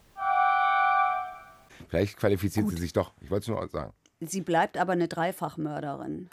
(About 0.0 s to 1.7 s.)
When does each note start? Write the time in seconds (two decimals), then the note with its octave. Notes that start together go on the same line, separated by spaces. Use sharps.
0.18 E5 F#5 G5 D6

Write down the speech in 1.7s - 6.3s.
vielleicht qualifiziert sie sich doch. Ich wollte es nur sagen. Sie bleibt aber eine Dreifachmörderin.